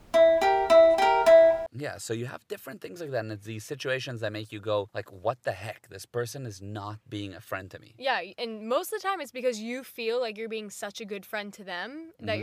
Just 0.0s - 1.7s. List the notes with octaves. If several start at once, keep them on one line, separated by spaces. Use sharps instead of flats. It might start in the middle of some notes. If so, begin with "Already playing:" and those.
E4
G4 A#4
E4
G4 A#4
E4